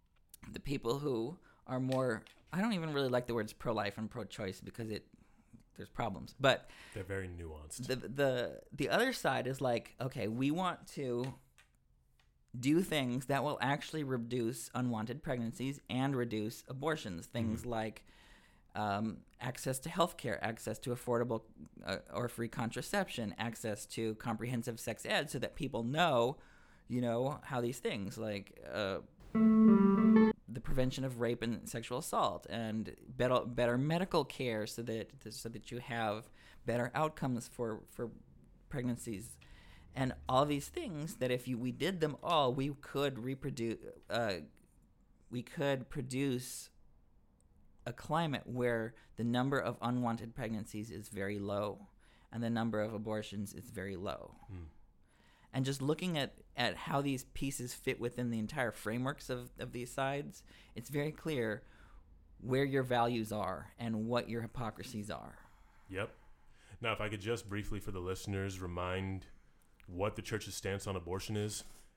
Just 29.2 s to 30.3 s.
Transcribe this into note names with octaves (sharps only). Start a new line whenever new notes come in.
A3
G3
A3
A4